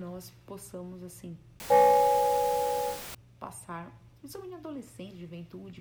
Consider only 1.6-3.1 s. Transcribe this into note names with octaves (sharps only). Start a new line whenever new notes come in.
B4 C#5 G#5